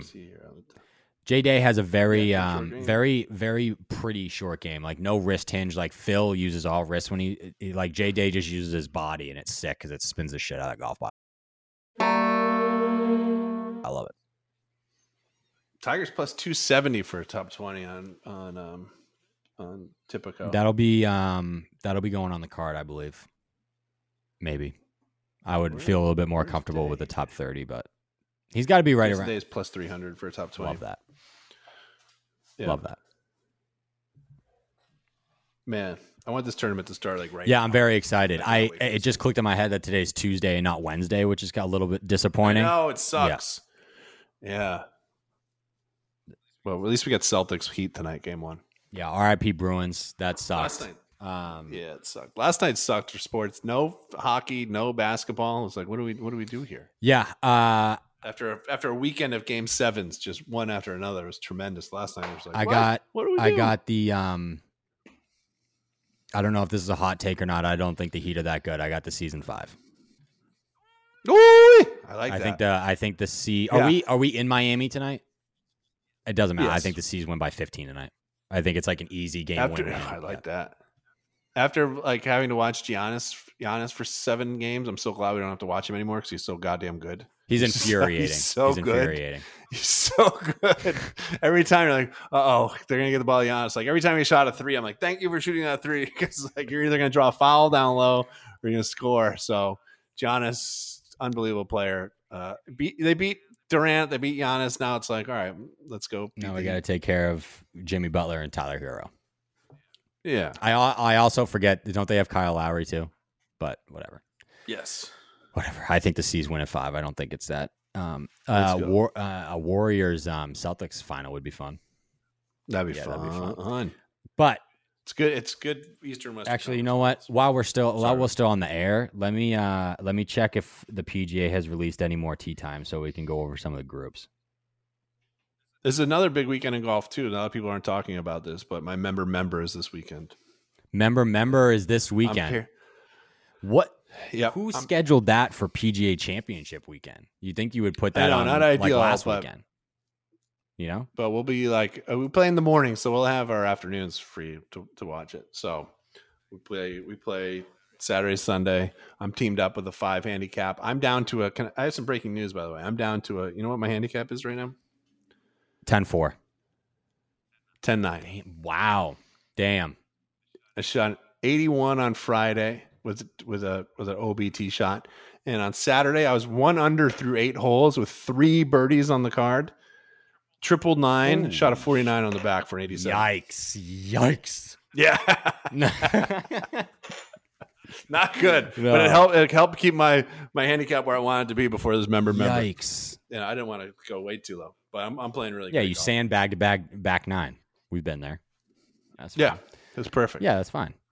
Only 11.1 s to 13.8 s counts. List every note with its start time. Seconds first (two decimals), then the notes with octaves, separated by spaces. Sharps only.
12.00 G3 A3 A#3 A#5